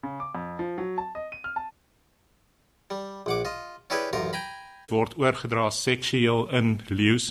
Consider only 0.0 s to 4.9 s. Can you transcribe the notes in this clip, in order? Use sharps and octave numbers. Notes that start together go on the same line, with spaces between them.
C#3
D6
F2
F3
F#3
A5
D#5
D#7
F6
A5
G3
A#1 F#5 D6
F4 D#5
C#4 D4 E4 G4 G#4 B4
A1 F#2 F4 A#4
G5 G#5 A#5 B5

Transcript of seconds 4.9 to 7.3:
word oorgedra seksueel in leeu's